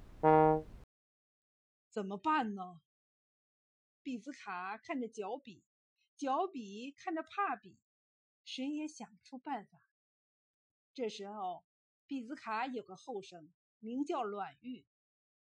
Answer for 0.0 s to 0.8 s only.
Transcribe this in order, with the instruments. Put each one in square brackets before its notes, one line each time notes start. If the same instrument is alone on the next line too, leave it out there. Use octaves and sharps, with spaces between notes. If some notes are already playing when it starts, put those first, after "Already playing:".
[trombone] D#3